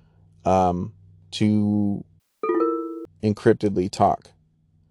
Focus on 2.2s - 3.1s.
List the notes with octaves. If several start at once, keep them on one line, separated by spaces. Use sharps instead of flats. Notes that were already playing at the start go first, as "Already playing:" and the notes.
A4
F4
E4
A#4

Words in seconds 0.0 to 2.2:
um, to